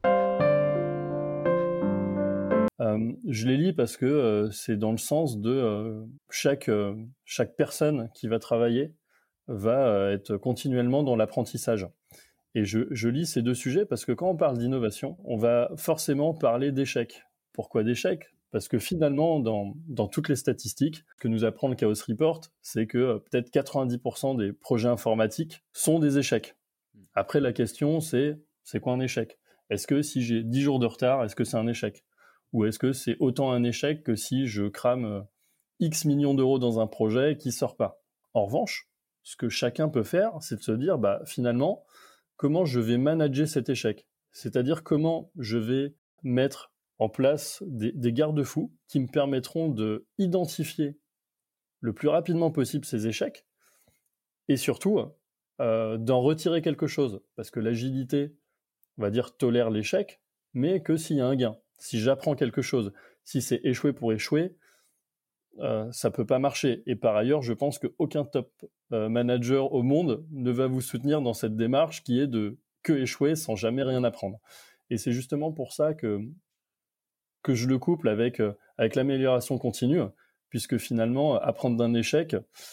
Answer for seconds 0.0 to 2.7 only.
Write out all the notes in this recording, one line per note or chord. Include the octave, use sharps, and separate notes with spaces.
G3 C5 F5
D3 D5
F4
D4
F3 C5
G2
D4
A3 C5